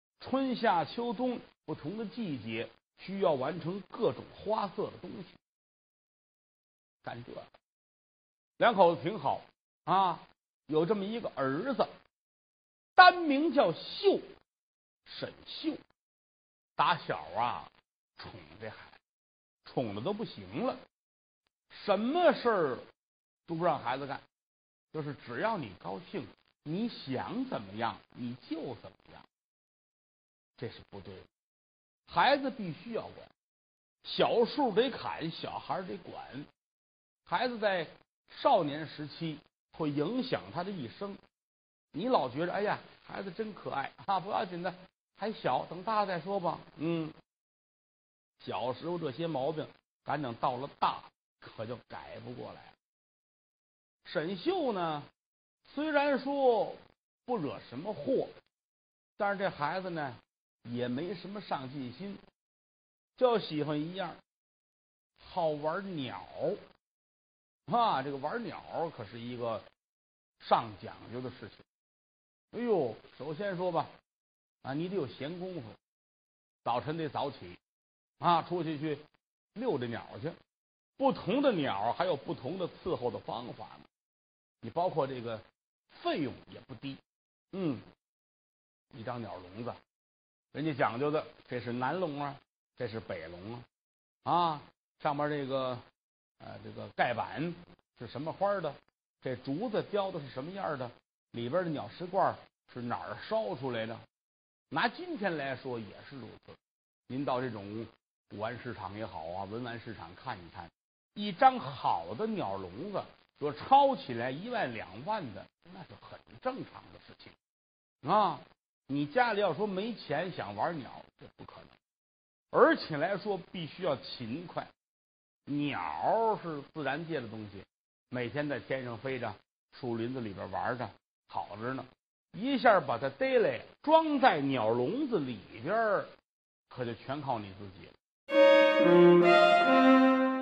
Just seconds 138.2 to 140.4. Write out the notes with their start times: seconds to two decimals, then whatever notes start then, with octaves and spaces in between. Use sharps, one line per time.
138.31 D#4 C#5
138.83 F3
139.24 D#5 F5
139.65 C4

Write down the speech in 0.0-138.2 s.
春夏秋冬不同的季节需要完成各种花色的东西。干这个，两口子挺好啊，有这么一个儿子，单名叫秀，沈秀。打小啊，宠这孩子，宠的都不行了。什么事儿都不让孩子干，就是只要你高兴，你想怎么样你就怎么样，这是不对的。孩子必须要管，小树得砍，小孩得管。孩子在少年时期会影响他的一生。你老觉着，哎呀，孩子真可爱啊，不要紧的，还小，等大了再说吧。嗯，小时候这些毛病，咱等到了大，可就改不过来了。沈秀呢，虽然说不惹什么祸，但是这孩子呢，也没什么上进心，就喜欢一样，好玩鸟。啊，这个玩鸟可是一个上讲究的事情。哎呦，首先说吧，啊，你得有闲工夫，早晨得早起，啊，出去去遛着鸟去。不同的鸟还有不同的伺候的方法呢。你包括这个费用也不低。嗯，一张鸟笼子，人家讲究的，这是南笼啊，这是北笼啊，啊，上面这个。呃，这个盖板是什么花的？这竹子雕的是什么样的？里边的鸟食罐是哪儿烧出来的？拿今天来说也是如此。您到这种古玩市场也好啊，文玩市场看一看，一张好的鸟笼子，说抄起来一万两万的，那是很正常的事情啊。你家里要说没钱想玩鸟，这不可能。而且来说，必须要勤快。鸟是自然界的东西，每天在天上飞着，树林子里边玩着，好着呢。一下把它逮来，装在鸟笼子里边，可就全靠你自己了。